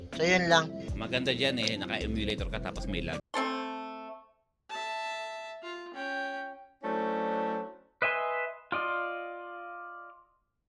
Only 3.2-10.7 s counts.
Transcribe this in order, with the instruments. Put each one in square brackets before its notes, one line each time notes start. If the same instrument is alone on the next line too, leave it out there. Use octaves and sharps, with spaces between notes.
[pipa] A3 C4 A4 C6
[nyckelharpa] E5 A5
F4
C#4 G5
[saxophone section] F#3 A3 C#4 D4 E4 C5
[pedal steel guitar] B4 D#5 E5 G#5 C6
F4 D5 D#5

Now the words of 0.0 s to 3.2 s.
So yun lang. Maganda dyan eh, naka-emulator ka tapos may lag.